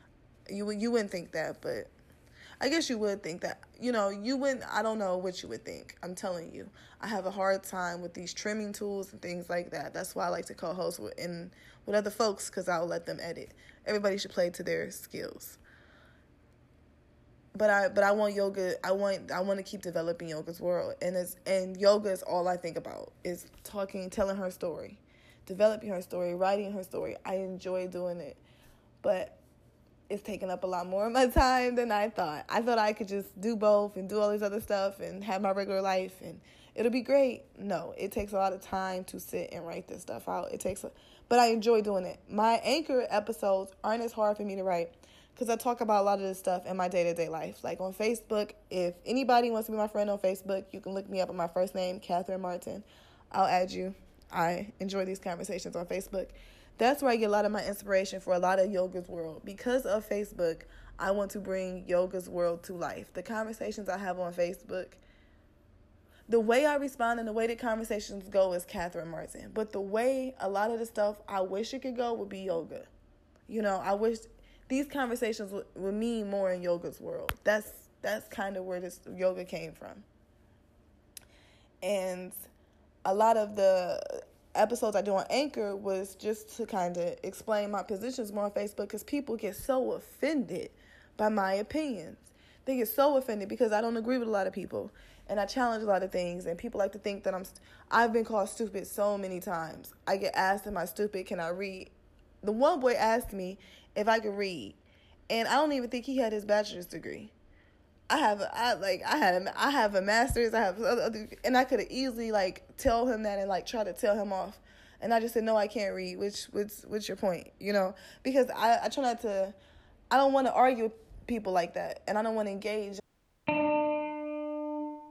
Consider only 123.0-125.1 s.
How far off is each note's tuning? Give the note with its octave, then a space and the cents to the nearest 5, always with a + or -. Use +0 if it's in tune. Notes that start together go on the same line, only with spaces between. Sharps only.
D4 +40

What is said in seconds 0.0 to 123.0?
you you wouldn't think that, but I guess you would think that. You know, you wouldn't. I don't know what you would think. I'm telling you, I have a hard time with these trimming tools and things like that. That's why I like to co-host with with other folks because I'll let them edit. Everybody should play to their skills but I but I want yoga. I want I want to keep developing yoga's world, and it's and yoga is all I think about is talking, telling her story, developing her story, writing her story. I enjoy doing it, but it's taking up a lot more of my time than I thought. I thought I could just do both and do all this other stuff and have my regular life and it'll be great. No, it takes a lot of time to sit and write this stuff out. It takes a, but I enjoy doing it. My anchor episodes aren't as hard for me to write because I talk about a lot of this stuff in my day to day life. Like on Facebook, if anybody wants to be my friend on Facebook, you can look me up on my first name, Catherine Martin. I'll add you. I enjoy these conversations on Facebook. That's where I get a lot of my inspiration for a lot of yoga's world. Because of Facebook, I want to bring yoga's world to life. The conversations I have on Facebook, the way I respond and the way the conversations go is Catherine Martin. But the way a lot of the stuff I wish it could go would be yoga. You know, I wish these conversations would, mean more in yoga's world. That's that's kind of where this yoga came from. And a lot of the episodes I do on Anchor was just to kind of explain my positions more on Facebook because people get so offended by my opinions. They get so offended because I don't agree with a lot of people and I challenge a lot of things and people like to think that I'm st- I've been called stupid so many times. I get asked am I stupid? Can I read? The one boy asked me if I could read. And I don't even think he had his bachelor's degree. I have I like I had I have a master's. I have other, and I could have easily like tell him that and like try to tell him off. And I just said no, I can't read. Which what's what's your point? You know, because I I try not to. I don't want to argue with people like that, and I don't want to engage